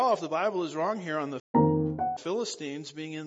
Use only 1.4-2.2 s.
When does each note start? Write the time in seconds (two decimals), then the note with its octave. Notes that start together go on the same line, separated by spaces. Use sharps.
1.54 F2 D#3 A#3 A#5
1.99 F#5